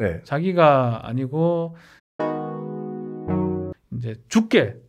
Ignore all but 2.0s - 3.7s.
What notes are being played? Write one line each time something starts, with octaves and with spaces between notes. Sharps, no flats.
D#3 G#3 B3 F#4
F#2 D#3 F#3